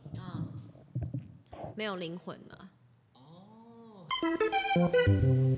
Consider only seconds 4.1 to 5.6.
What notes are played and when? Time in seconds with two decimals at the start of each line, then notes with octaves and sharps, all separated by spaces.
4.11 C6
4.23 E4
4.40 A4
4.52 G5
4.76 F3
4.93 B4
5.07 G2
5.22 C3